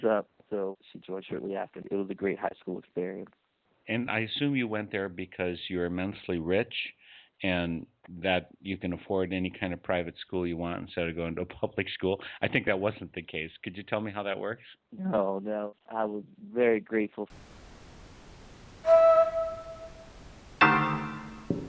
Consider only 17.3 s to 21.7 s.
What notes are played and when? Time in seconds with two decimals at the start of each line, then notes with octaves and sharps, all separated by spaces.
18.85 E5
20.61 D3 D#3 A3 G4 C5 A5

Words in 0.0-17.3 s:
up. So she joined shortly after. It was a great high school experience. And I assume you went there because you're immensely rich and that you can afford any kind of private school you want instead of going to a public school. I think that wasn't the case. Could you tell me how that works? No, no. I was very grateful